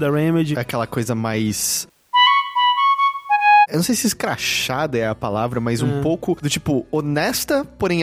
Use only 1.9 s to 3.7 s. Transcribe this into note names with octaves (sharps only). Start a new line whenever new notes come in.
B5
C#6
B5
C#6
C#6
G#5
G#5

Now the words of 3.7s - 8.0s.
Eu não sei se escrachada é a palavra, mas um pouco do tipo honesta, porém